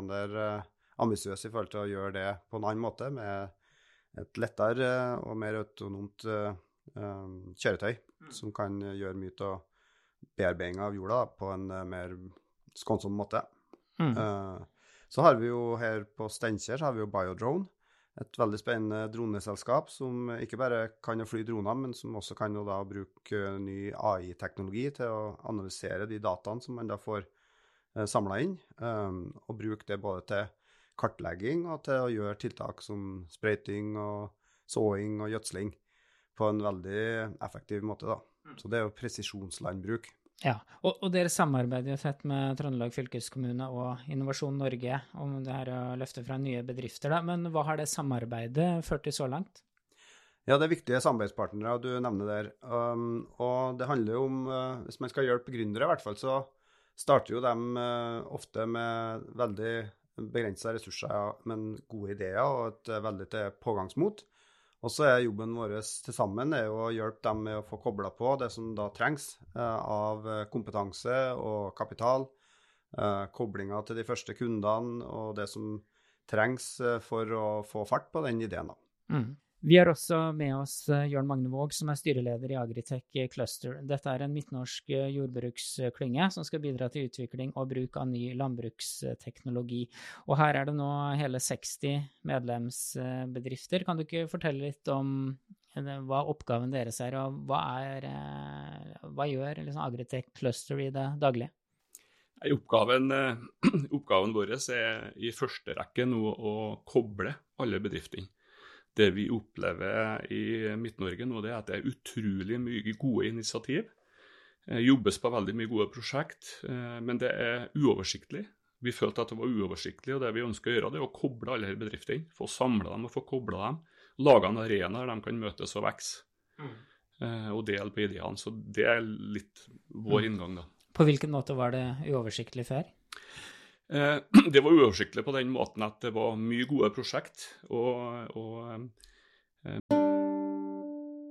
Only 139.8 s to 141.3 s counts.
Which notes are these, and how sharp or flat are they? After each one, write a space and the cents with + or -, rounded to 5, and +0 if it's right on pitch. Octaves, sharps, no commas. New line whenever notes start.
G3 +0 D4 +0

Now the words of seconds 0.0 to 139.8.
der ambisiøse i forhold til å gjøre det på en annen måte, med et lettere og mer autonomt kjøretøy, mm. som kan gjøre mye av bearbeidinga av jorda på en mer skånsom måte. Mm. Så har vi jo her på Steinkjer har vi jo Biodrone, et veldig spennende droneselskap som ikke bare kan fly droner, men som også kan da bruke ny AI-teknologi til å analysere de dataene som man da får eh, samla inn, um, og bruke det både til kartlegging og til å gjøre tiltak som sprøyting og såing og gjødsling på en veldig effektiv måte. da. Så det er jo presisjonslandbruk. Ja, og, og, dere samarbeider jo tett med Trøndelag fylkeskommune og Innovasjon Norge om det her å løfte fra nye bedrifter, da. Men hva har det samarbeidet ført til så langt? Ja, det er viktige samarbeidspartnere du nevner der. Um, og det handler jo om, uh, hvis man skal hjelpe gründere i hvert fall, så starter jo de uh, ofte med veldig begrensa ressurser, men gode ideer og et uh, veldig til pågangsmot. Og så er jobben vår til sammen er å hjelpe dem med å få kobla på det som da trengs eh, av kompetanse og kapital. Eh, Koblinga til de første kundene og det som trengs eh, for å få fart på den ideen. da. Mm. Vi har også med oss Jørn Magne Våg, som er styreleder i Agritech Cluster. Dette er en midtnorsk jordbruksklynge som skal bidra til utvikling og bruk av ny landbruksteknologi. Og her er det nå hele 60 medlemsbedrifter. Kan du ikke fortelle litt om hva oppgaven deres er, og hva, er, hva gjør liksom Agritech Cluster i det daglige? Oppgaven, oppgaven vår er i første rekke nå å koble alle bedriftene det vi opplever i Midt-Norge nå, det er at det er utrolig mye gode initiativ. Det eh, jobbes på veldig mye gode prosjekt, eh, men det er uoversiktlig. Vi følte at det var uoversiktlig, og det vi ønsker å gjøre, det er å koble alle disse bedriftene. Få samla dem og få kobla dem. Lage en arena der de kan møtes og vokse. Mm. Eh, og dele på ideene. Så det er litt vår mm. inngang, da. På hvilken måte var det uoversiktlig før? Eh, det var uoversiktlig på den måten at det var mye gode prosjekt. Og, og eh,